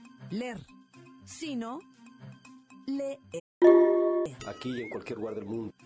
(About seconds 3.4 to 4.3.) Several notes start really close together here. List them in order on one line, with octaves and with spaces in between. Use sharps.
F4 D#5 G4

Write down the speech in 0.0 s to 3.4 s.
leer, sino leer.